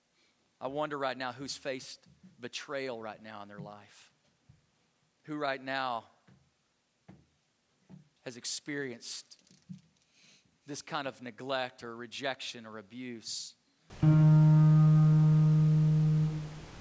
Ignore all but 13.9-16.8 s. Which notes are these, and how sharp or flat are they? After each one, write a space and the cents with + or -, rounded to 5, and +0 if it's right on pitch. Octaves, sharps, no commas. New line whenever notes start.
D#3 -10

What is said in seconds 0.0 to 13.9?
I wonder right now who's faced betrayal right now in their life. Who right now has experienced this kind of neglect or rejection or abuse.